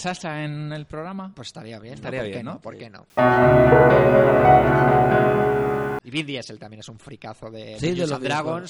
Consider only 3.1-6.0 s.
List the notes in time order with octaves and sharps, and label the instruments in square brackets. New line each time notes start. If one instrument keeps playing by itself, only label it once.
[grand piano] B2 [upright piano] D#5
[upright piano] E5
[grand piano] C#2
[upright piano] D#5
[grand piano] B2
[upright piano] B4
[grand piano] G#3 [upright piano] C#5
[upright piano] D#5
[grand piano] C#4
[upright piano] E5
[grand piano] C#2
[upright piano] F#5
[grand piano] B2 [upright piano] E5
[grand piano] G#3 [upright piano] F#5
[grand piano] G#3